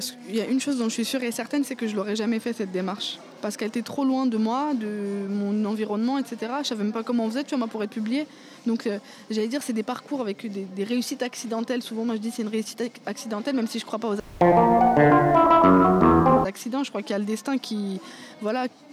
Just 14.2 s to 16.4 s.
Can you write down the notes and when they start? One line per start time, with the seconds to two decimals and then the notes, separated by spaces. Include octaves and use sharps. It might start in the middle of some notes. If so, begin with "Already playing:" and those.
14.41 F3
14.57 A#3
14.81 F#5
14.97 D3
15.12 F4
15.35 E4
15.50 E4
15.64 F#2
15.84 F#4
16.01 E2
16.26 C4